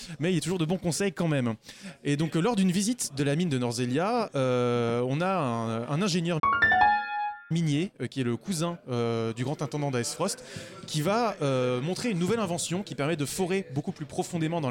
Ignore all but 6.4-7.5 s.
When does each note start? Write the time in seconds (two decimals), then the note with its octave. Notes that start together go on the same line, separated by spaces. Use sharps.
6.43 C#6
6.53 F6
6.62 A6
6.72 F#5
6.81 G#5